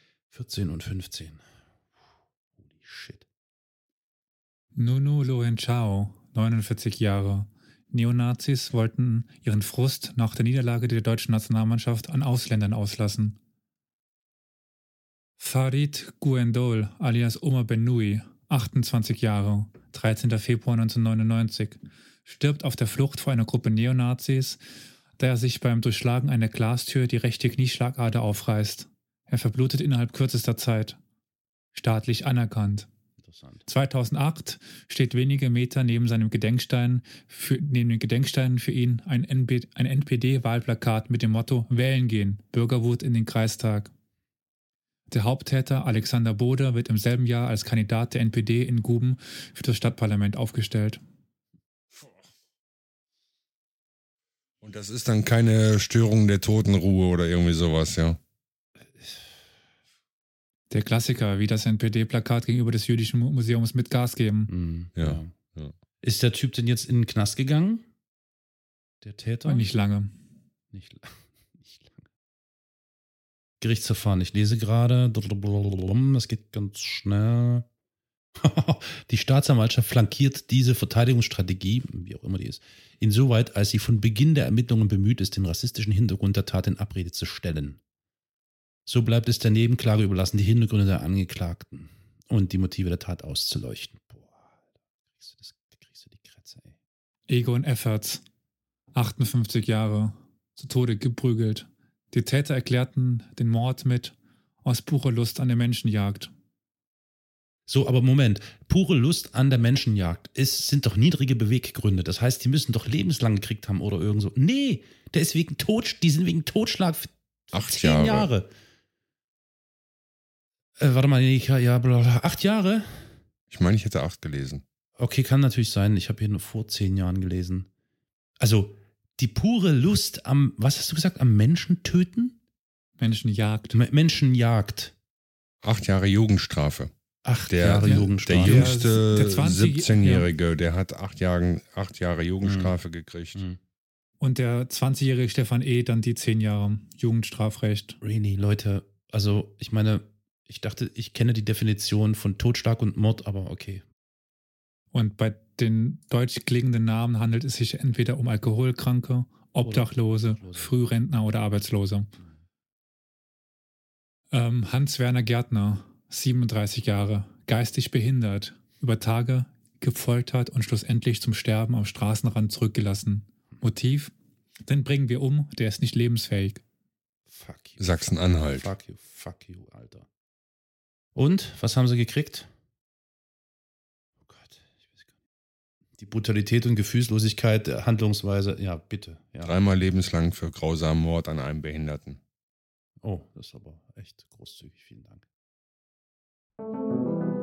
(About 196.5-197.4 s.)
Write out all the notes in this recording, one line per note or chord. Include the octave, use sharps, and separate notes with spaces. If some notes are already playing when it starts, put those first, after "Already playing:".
A3
A3 C4
B2
E3 G3
B3